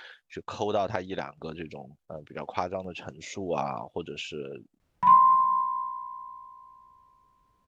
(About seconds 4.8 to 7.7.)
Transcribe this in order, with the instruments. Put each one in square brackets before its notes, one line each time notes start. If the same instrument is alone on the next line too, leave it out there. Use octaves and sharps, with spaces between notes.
[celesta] B5 C6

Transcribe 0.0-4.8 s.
去抠到他一两个这种呃比较夸张的陈述啊，或者是